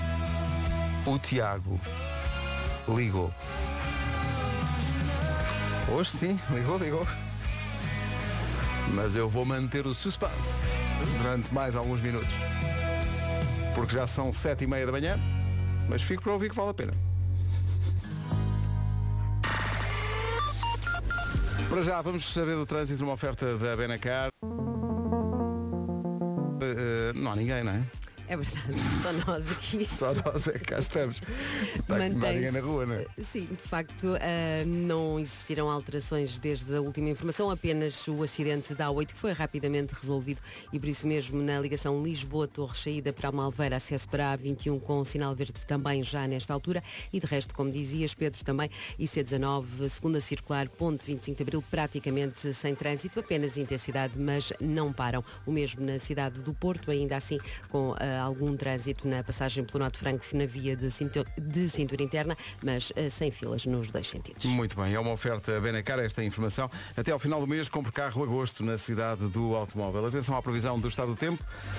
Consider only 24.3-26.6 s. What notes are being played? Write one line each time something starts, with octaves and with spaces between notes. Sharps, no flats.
F2 A3
A#3
C3 A3
A#3
F2 A3
A#3
F2 A3
A#3
A3
F2 A#3
F2 A3
B3
F3 A#3
F2
F3
F3
F3
F3
D3 B3